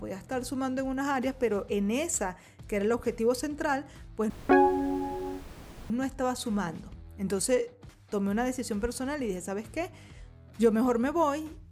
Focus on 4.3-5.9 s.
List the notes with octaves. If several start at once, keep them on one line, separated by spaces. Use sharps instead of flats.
C#4 F#4 G#5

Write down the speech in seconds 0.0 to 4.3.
Podía estar sumando en unas áreas, pero en esa, que era el objetivo central, pues